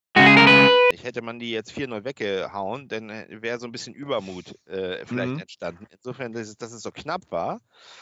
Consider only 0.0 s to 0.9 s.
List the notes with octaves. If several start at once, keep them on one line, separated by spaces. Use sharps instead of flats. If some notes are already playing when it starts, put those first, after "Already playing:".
C#3 G#3 F#4
G#4
A#4
B4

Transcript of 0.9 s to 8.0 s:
Ich hätte man die jetzt 4-0 weggehauen, dann wäre so ein bisschen Übermut äh, vielleicht mhm. entstanden. Insofern, dass es, dass es so knapp war,